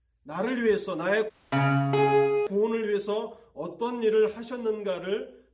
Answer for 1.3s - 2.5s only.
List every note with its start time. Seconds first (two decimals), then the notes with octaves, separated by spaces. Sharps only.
1.52 C#3
1.93 G#4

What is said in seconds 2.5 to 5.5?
구원을 위해서 어떤 일을 하셨는가를